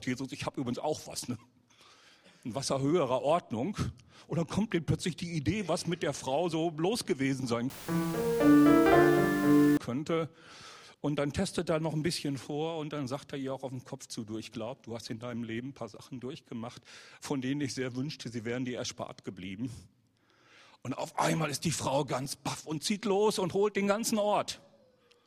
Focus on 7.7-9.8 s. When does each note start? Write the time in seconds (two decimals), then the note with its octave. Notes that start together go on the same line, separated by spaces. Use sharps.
7.88 E3
8.14 A#3
8.40 D3 D4
8.66 A#3 E4
8.86 G4
8.92 D3 D4 F4
9.17 G3
9.43 D3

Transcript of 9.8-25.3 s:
könnte. Und dann testet er noch ein bisschen vor und dann sagt er ihr auch auf den Kopf zu, du, ich glaube, du hast in deinem Leben ein paar Sachen durchgemacht, von denen ich sehr wünschte, sie wären dir erspart geblieben. Und auf einmal ist die Frau ganz baff und zieht los und holt den ganzen Ort.